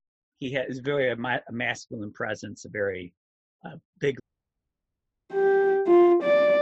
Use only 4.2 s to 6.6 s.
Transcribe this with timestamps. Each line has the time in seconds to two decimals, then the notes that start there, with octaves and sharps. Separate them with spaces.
5.33 G4
5.87 F4
6.23 D5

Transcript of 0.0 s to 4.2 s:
he has very a, a masculine presence, a very uh, big